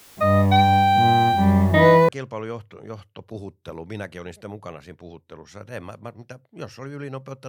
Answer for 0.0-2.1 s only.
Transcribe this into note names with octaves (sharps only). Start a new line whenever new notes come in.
G2 D#5
G5
A#2
F#2 G3
E3 D#4 B4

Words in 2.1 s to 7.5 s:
kilpailujohtopuhutteluun. Minäkin olin sitten mukana siinä puhuttelussa. Että en mä, mä, mitä, jos oli ylinopeutta,